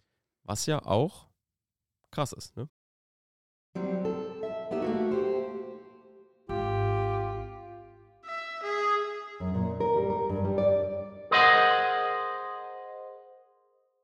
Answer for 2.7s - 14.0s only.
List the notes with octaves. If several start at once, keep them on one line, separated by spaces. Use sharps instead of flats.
F#3 G3 C4
A4
E5
A#3 B3 D#4 G4 E5
A3 A#3 F#4
G4 C5
G#1 F4 G4
E5
G#4
F#2
A#2
A#4
G3
A#4
G2
G3
D5
G#4 A#4 C5 D#5 F5 F#5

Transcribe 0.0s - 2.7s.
Was ja auch krass ist, ne?